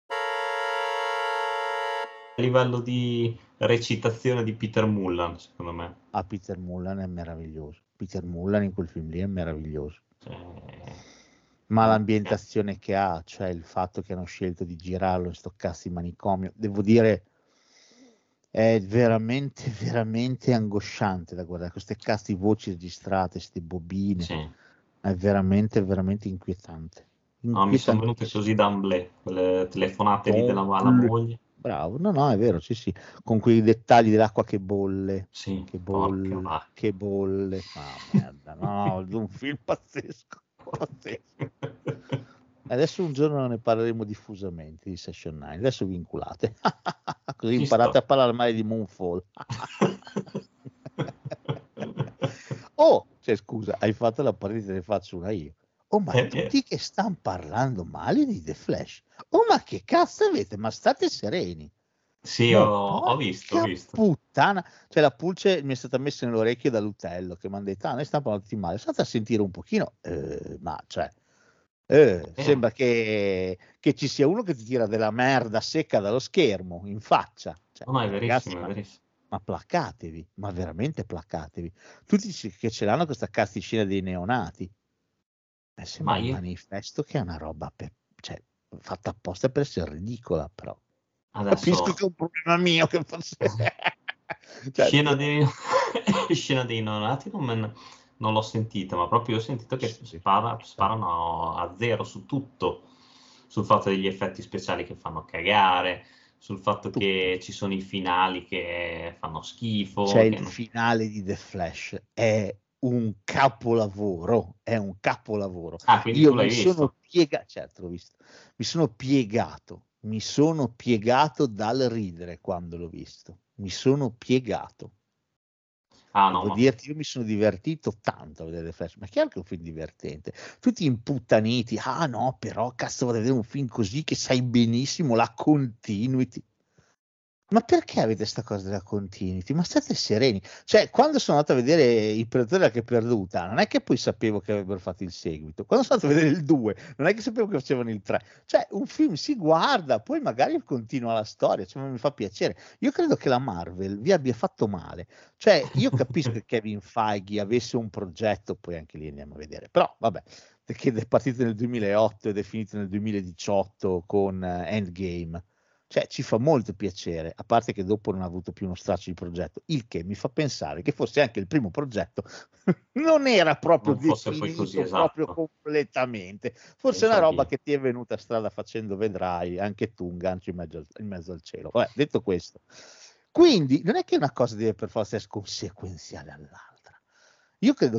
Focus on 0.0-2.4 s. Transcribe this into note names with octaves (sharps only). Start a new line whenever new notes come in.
A4 A#4 C#5 F5 A#5 B5